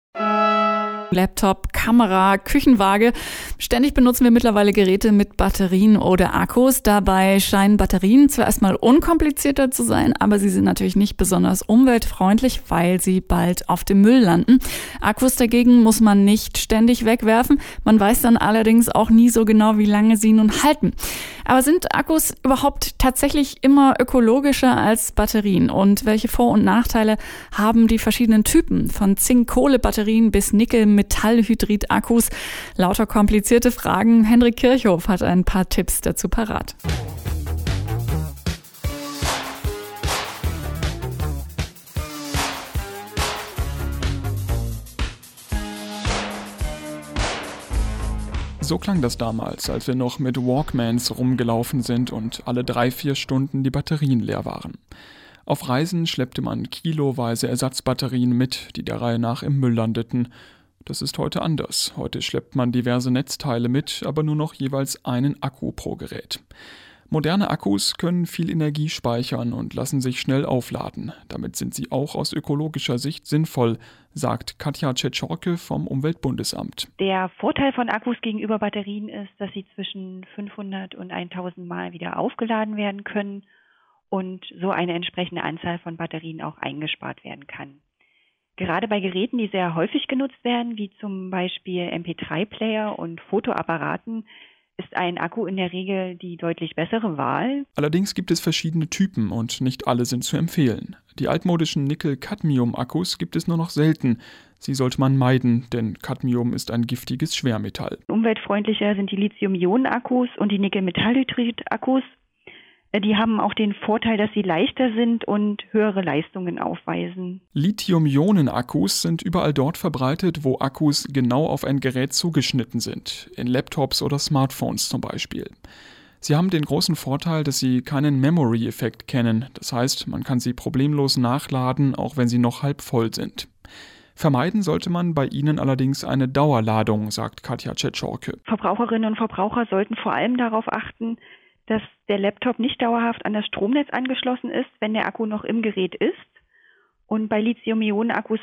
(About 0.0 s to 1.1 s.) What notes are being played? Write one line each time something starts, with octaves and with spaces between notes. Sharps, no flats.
G#3 E5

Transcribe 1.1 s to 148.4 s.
Laptop, Kamera, Küchenwaage. Ständig benutzen wir mittlerweile Geräte mit Batterien oder Akkus. Dabei scheinen Batterien zwar erstmal unkomplizierter zu sein, aber sie sind natürlich nicht besonders umweltfreundlich, weil sie bald auf dem Müll landen. Akkus dagegen muss man nicht ständig wegwerfen. Man weiß dann allerdings auch nie so genau, wie lange sie nun halten. Aber sind Akkus überhaupt tatsächlich immer ökologischer als Batterien? Und welche Vor- und Nachteile haben die verschiedenen Typen von Zink-Kohle-Batterien bis Nickel-Metallhydrid-Akkus? Lauter komplizierte Fragen. Henrik Kirchhoff hat ein paar Tipps dazu parat. So klang das damals, als wir noch mit Walkmans rumgelaufen sind und alle drei, vier Stunden die Batterien leer waren. Auf Reisen schleppte man kiloweise Ersatzbatterien mit, die der Reihe nach im Müll landeten. Das ist heute anders. Heute schleppt man diverse Netzteile mit, aber nur noch jeweils einen Akku pro Gerät. Moderne Akkus können viel Energie speichern und lassen sich schnell aufladen. Damit sind sie auch aus ökologischer Sicht sinnvoll, sagt Katja Tschetschorke vom Umweltbundesamt. Der Vorteil von Akkus gegenüber Batterien ist, dass sie zwischen 500 und 1000 Mal wieder aufgeladen werden können und so eine entsprechende Anzahl von Batterien auch eingespart werden kann. Gerade bei Geräten, die sehr häufig genutzt werden, wie zum Beispiel MP3-Player und Fotoapparaten, ist ein Akku in der Regel die deutlich bessere Wahl. Allerdings gibt es verschiedene Typen und nicht alle sind zu empfehlen. Die altmodischen Nickel-Cadmium-Akkus gibt es nur noch selten. Sie sollte man meiden, denn Cadmium ist ein giftiges Schwermetall. Umweltfreundlicher sind die Lithium-Ionen-Akkus und die Nickel-Metallhydrid-Akkus. Äh, die haben auch den Vorteil, dass sie leichter sind und höhere Leistungen aufweisen. Lithium-Ionen-Akkus sind überall dort verbreitet, wo Akkus genau auf ein Gerät zugeschnitten sind, in Laptops oder Smartphones zum Beispiel. Sie haben den großen Vorteil, dass sie keinen Memory-Effekt kennen, das heißt, man kann sie problemlos nachladen, auch wenn sie noch halb voll sind. Vermeiden sollte man bei ihnen allerdings eine Dauerladung, sagt Katja Tschetschorke. Verbraucherinnen und Verbraucher sollten vor allem darauf achten, dass der Laptop nicht dauerhaft an das Stromnetz angeschlossen ist, wenn der Akku noch im Gerät ist. Und bei Lithium-Ionen-Akkus